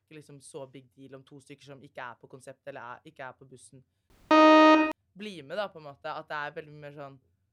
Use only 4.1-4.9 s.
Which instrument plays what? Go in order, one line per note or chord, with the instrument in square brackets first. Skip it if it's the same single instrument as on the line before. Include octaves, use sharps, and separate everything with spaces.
[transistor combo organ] D#4